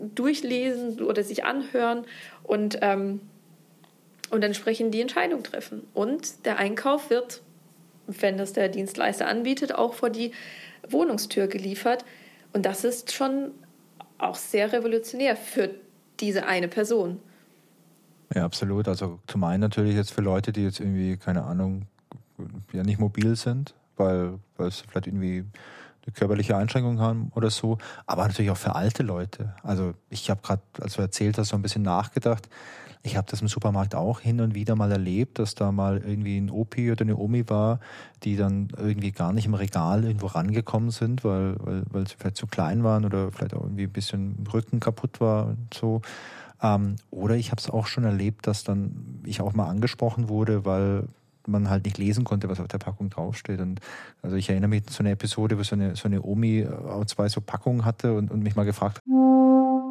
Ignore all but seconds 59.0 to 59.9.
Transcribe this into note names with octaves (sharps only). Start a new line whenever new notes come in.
C4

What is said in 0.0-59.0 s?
durchlesen oder sich anhören und, ähm, und entsprechend die Entscheidung treffen. Und der Einkauf wird, wenn das der Dienstleister anbietet, auch vor die Wohnungstür geliefert. Und das ist schon auch sehr revolutionär für diese eine Person. Ja, absolut. Also zum einen natürlich jetzt für Leute, die jetzt irgendwie, keine Ahnung, ja nicht mobil sind, weil, weil sie vielleicht irgendwie eine körperliche Einschränkung haben oder so, aber natürlich auch für alte Leute. Also ich habe gerade, als du erzählt hast, so ein bisschen nachgedacht. Ich habe das im Supermarkt auch hin und wieder mal erlebt, dass da mal irgendwie ein Opi oder eine Omi war, die dann irgendwie gar nicht im Regal irgendwo rangekommen sind, weil, weil, weil sie vielleicht zu klein waren oder vielleicht auch irgendwie ein bisschen Rücken kaputt war und so. Ähm, oder ich habe es auch schon erlebt, dass dann ich auch mal angesprochen wurde, weil man halt nicht lesen konnte, was auf der Packung draufsteht. Und also ich erinnere mich an so eine Episode, wo so eine, so eine Omi äh, zwei so Packungen hatte und, und mich mal gefragt